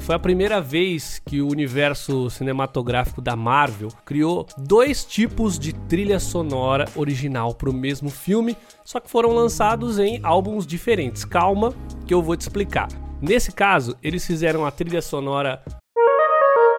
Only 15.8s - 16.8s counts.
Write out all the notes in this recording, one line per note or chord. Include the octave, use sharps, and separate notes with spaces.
A#4
C#5
D#5
D#5
C#5
A#4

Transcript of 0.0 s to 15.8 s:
Foi a primeira vez que o universo cinematográfico da Marvel criou dois tipos de trilha sonora original para o mesmo filme, só que foram lançados em álbuns diferentes. Calma, que eu vou te explicar. Nesse caso, eles fizeram a trilha sonora